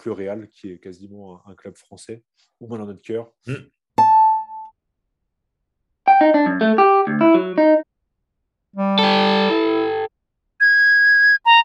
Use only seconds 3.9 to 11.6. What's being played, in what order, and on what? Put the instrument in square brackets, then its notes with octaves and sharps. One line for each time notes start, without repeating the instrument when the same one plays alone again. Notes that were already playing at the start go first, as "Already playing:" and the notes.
[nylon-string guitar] A5
[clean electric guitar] G5
D#4
D4
F#2
A3
G4
D2
E4
F#3
D#4
[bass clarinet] G3
[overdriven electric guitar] G4 A4
[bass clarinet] E4
[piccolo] G#6
A#5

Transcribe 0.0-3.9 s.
le Real, qui est quasiment un, club français, au moins dans notre cœur, mm.